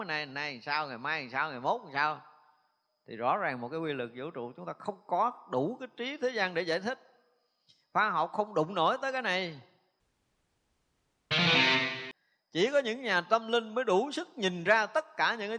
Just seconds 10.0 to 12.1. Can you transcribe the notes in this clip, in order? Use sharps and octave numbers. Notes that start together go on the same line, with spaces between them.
D#3
F3
E3
C3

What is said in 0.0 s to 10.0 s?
bữa nay nay sao, ngày mai sao, ngày mốt sao? Thì rõ ràng một cái quy luật vũ trụ chúng ta không có đủ cái trí thế gian để giải thích. Khoa học không đụng nổi tới cái này.